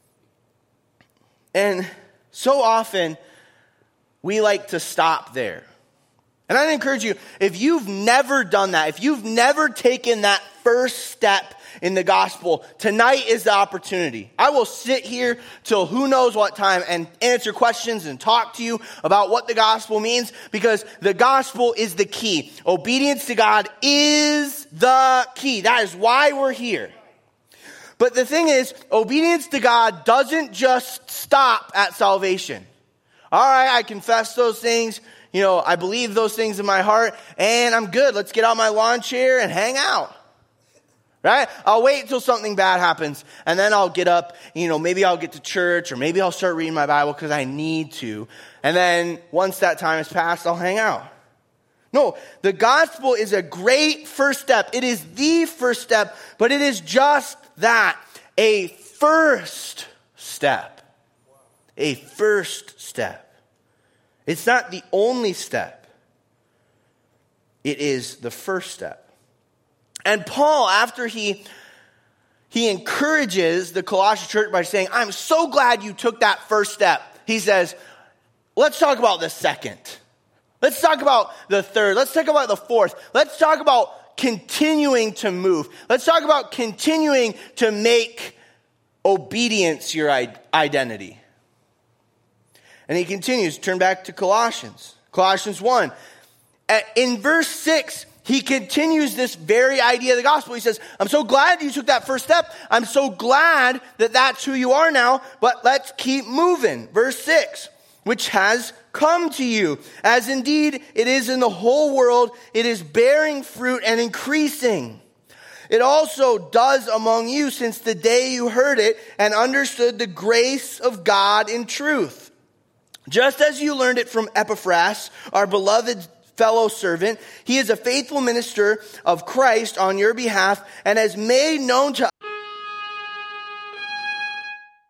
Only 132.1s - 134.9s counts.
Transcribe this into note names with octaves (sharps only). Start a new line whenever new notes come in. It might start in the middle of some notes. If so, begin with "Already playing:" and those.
G#4
G#5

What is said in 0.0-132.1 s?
And so often, we like to stop there. And I'd encourage you, if you've never done that, if you've never taken that first step in the gospel, tonight is the opportunity. I will sit here till who knows what time and answer questions and talk to you about what the gospel means because the gospel is the key. Obedience to God is the key. That is why we're here. But the thing is, obedience to God doesn't just stop at salvation. All right, I confess those things. You know, I believe those things in my heart and I'm good. Let's get out my lawn chair and hang out. Right? I'll wait until something bad happens and then I'll get up, you know, maybe I'll get to church or maybe I'll start reading my Bible because I need to. And then once that time has passed, I'll hang out. No, the gospel is a great first step. It is the first step, but it is just that a first step. A first step. It's not the only step, it is the first step. And Paul, after he he encourages the Colossian church by saying, I'm so glad you took that first step. He says, let's talk about the second. Let's talk about the third. Let's talk about the fourth. Let's talk about continuing to move. Let's talk about continuing to make obedience your identity. And he continues, turn back to Colossians. Colossians 1. In verse 6, he continues this very idea of the gospel. He says, I'm so glad you took that first step. I'm so glad that that's who you are now, but let's keep moving. Verse 6, which has come to you, as indeed it is in the whole world, it is bearing fruit and increasing. It also does among you since the day you heard it and understood the grace of God in truth. Just as you learned it from Epaphras, our beloved fellow servant. He is a faithful minister of Christ on your behalf and has made known to